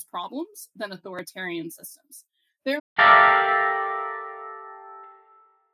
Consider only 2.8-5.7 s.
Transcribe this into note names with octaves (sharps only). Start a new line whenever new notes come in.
G4 A4 A#4 D5 E5 F5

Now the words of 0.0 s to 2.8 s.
problems than authoritarian systems. They're